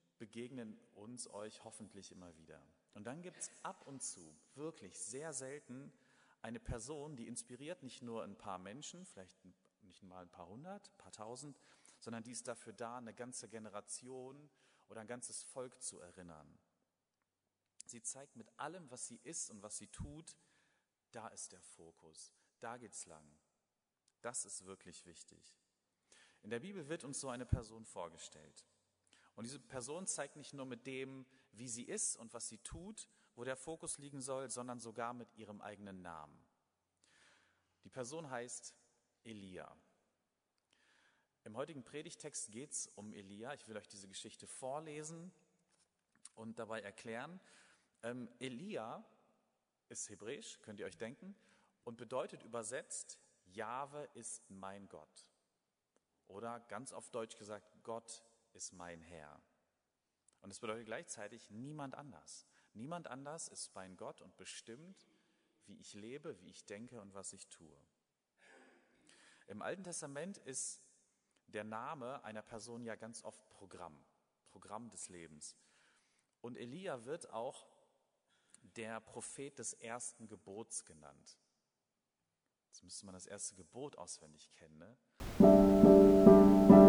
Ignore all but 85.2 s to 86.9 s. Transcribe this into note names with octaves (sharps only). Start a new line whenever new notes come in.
G3 D4 G4 E5
G3 D4 G4 E5
G3 D4 G4 E5
G3 D4 G4 E5